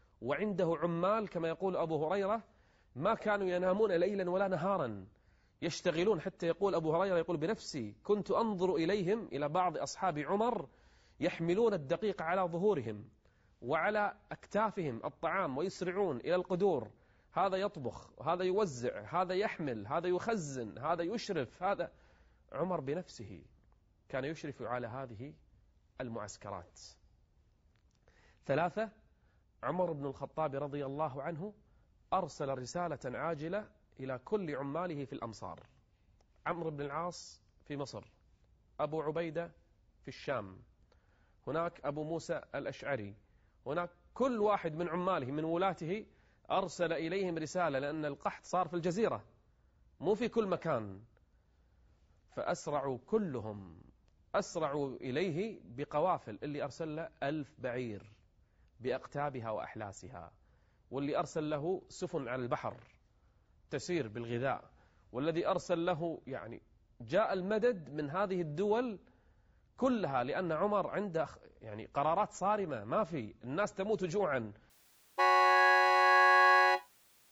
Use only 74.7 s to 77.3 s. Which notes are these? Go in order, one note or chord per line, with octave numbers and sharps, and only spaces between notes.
F#4 C#5 G#5 B5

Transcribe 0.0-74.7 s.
وعنده عمال كما يقول أبو هريرة ما كانوا ينامون ليلا ولا نهارا. يشتغلون حتى يقول أبو هريرة يقول بنفسي كنت أنظر إليهم إلى بعض أصحاب عمر يحملون الدقيق على ظهورهم وعلى أكتافهم الطعام ويسرعون إلى القدور. هذا يطبخ هذا يوزع هذا يحمل هذا يخزن هذا يشرف هذا عمر بنفسه كان يشرف على هذه المعسكرات. ثلاثة عمر بن الخطاب رضي الله عنه أرسل رسالة عاجلة إلى كل عماله في الأمصار. عمرو بن العاص في مصر أبو عبيدة في الشام هناك أبو موسى الأشعري. هناك كل واحد من عماله من ولاته أرسل إليهم رسالة لأن القحط صار في الجزيرة مو في كل مكان. فأسرعوا كلهم أسرعوا إليه بقوافل اللي أرسل له ألف بعير بأقتابها وأحلاسها واللي أرسل له سفن على البحر. تسير بالغذاء والذي أرسل له يعني جاء المدد من هذه الدول كلها لأن عمر عنده يعني قرارات صارمة ما في الناس تموت جوعا